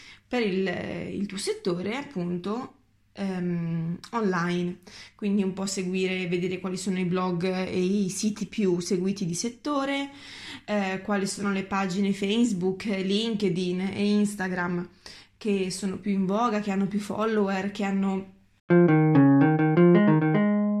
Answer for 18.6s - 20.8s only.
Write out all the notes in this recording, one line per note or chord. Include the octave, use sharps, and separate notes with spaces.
F3
D#3
C#3
D#3
D#3
F3
G#3
D#3
D#3
G#3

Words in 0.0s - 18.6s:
per il, il tuo settore appunto um, online. Quindi un po' seguire, vedere quali sono i blog e i siti più seguiti di settore, eh, quali sono le pagine Facebook, LinkedIn e Instagram che sono più in voga, che hanno più follower, che hanno